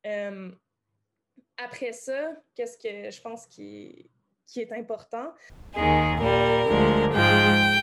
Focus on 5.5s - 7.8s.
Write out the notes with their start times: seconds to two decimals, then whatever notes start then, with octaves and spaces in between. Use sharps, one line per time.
5.75 D#2 D#3 G#3 G#4
6.21 A#2 G3 A#4
6.67 D2 D3 F3 G#3
7.12 G#2 F3 G#3 G5